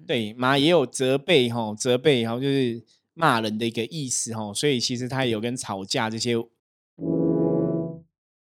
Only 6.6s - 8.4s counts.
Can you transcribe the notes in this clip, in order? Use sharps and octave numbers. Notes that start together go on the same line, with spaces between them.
F#1 F2 C#3 E3